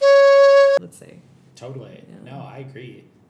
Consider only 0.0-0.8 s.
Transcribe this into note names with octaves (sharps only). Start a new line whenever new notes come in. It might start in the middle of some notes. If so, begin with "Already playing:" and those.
C#5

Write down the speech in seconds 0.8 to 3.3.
Let's say. Totally. Yeah. No, I agree.